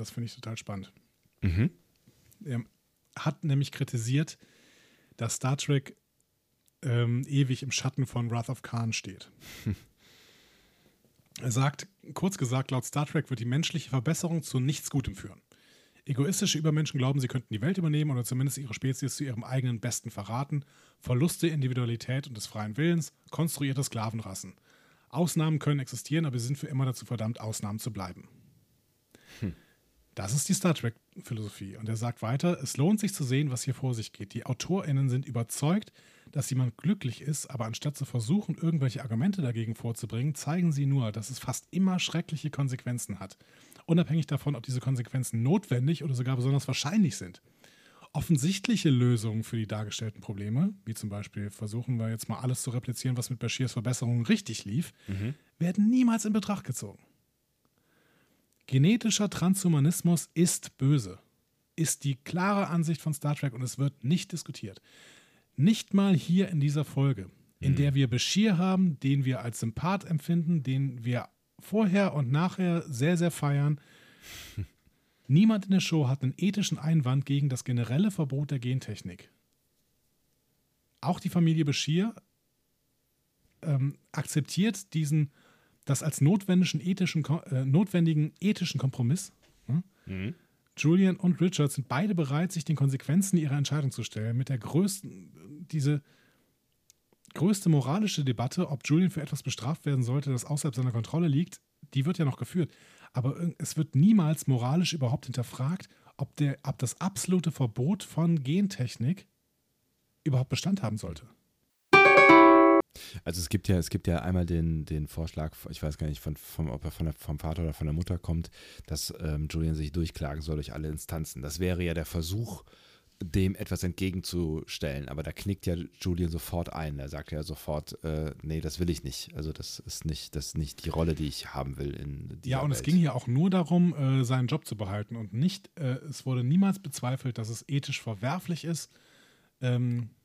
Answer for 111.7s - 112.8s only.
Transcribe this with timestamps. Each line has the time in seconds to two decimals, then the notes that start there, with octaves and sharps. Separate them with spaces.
111.93 G4
112.05 C#5
112.17 C#5
112.29 E4